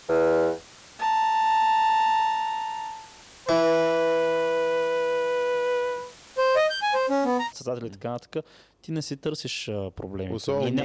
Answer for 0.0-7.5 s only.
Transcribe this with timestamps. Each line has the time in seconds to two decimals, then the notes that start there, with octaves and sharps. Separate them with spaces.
0.08 E2
0.99 A5 A#5
3.49 E3 B4
6.38 C5
6.56 D#5
6.70 G6
6.82 G#5
6.94 C5
7.10 C#4
7.25 B3
7.39 A#5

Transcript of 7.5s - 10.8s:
създатели и така нататък, ти не си търсиш проблеми. Особено и, не,